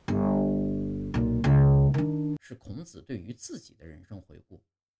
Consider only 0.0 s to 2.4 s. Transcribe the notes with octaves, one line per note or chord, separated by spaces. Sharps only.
G1
B1 A#2
C#2
D#3 D4